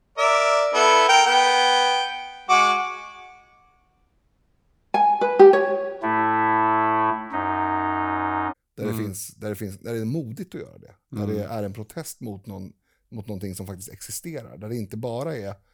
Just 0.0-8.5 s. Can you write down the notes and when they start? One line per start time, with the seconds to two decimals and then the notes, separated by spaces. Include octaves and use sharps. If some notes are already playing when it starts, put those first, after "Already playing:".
0.18 A#4 D5 E5
0.74 B3 E4 A4
1.09 A#4 G5
1.26 B3 G5
2.49 G#3 F#4 D6
4.94 G#5
5.21 B4
5.39 G4
5.53 C#5
6.02 A2 A3 E4
7.32 F#2 D#4